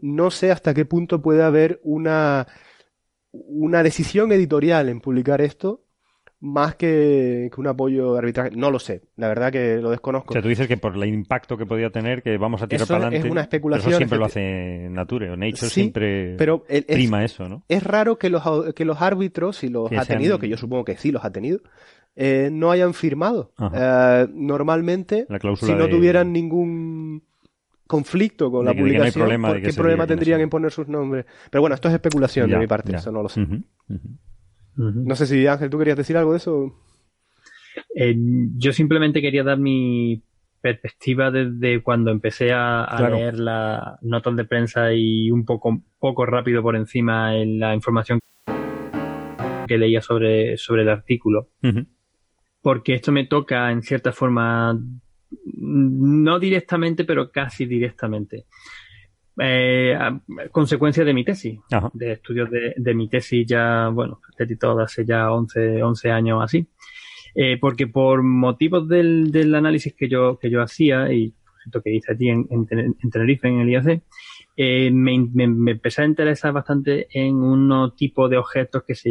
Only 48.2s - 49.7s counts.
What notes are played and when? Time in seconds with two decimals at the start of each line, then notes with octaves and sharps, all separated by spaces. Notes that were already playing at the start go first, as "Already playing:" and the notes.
48.47 D#2 C#3 A3 C4 D#4
48.93 D#2 D#3 A3 C#4
49.39 C2 C3 F#3 C4